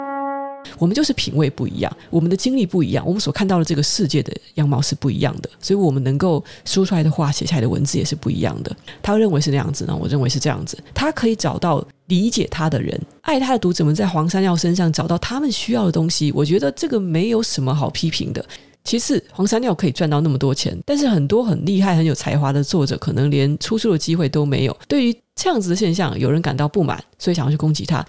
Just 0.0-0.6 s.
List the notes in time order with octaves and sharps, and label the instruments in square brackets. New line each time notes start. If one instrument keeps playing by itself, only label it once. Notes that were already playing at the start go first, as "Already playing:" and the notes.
Already playing: [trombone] C#4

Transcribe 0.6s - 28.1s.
我们就是品味不一样，我们的经历不一样，我们所看到的这个世界的样貌是不一样的，所以我们能够说出来的话、写下来的文字也是不一样的。他认为是那样子呢，我认为是这样子。他可以找到理解他的人，爱他的读者们在黄山料身上找到他们需要的东西。我觉得这个没有什么好批评的。其次，黄山料可以赚到那么多钱，但是很多很厉害、很有才华的作者可能连出书的机会都没有。对于这样子的现象，有人感到不满，所以想要去攻击他。